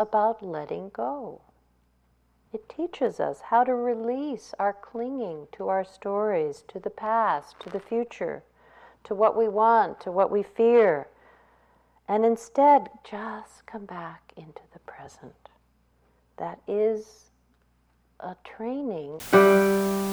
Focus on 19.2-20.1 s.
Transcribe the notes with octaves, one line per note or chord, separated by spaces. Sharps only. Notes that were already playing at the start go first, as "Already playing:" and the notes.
G3 G4 E5 F#5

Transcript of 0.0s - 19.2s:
about letting go. It teaches us how to release our clinging to our stories, to the past, to the future, to what we want, to what we fear, and instead just come back into the present. That is a training